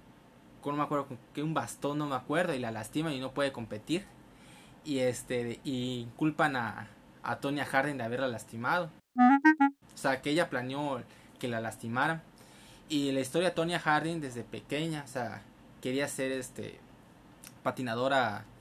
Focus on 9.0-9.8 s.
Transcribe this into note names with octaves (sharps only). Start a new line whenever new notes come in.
B3
C#4
D#4
C#4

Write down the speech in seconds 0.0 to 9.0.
con, no me acuerdo, con que un bastón, no me acuerdo, y la lastiman y no puede competir. Y, este, y culpan a, a Tonya Harding de haberla lastimado.